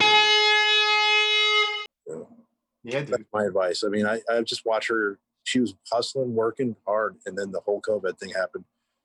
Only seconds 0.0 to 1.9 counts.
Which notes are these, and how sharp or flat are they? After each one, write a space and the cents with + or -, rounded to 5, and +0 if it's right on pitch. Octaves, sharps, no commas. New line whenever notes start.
G#4 +35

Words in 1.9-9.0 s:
You know, yeah, dude. that's my advice. I mean, I, I just watch her. She was hustling, working hard, and then the whole COVID thing happened,